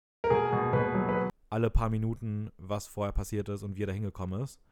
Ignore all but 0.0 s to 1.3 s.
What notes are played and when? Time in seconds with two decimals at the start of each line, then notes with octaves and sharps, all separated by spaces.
0.24 A#4
0.30 B2 G#4
0.53 B2
0.73 B2 B4
0.94 F#3
1.09 B4